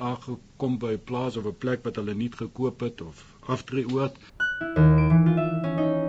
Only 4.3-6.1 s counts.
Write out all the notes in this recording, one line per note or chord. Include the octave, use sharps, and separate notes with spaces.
F#6
E4
D#2
D7
E3
F4
E5
C#4
D#4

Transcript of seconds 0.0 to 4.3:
aangekom by 'n plaas of 'n plek wat hulle nie gekoop het of aftreeoort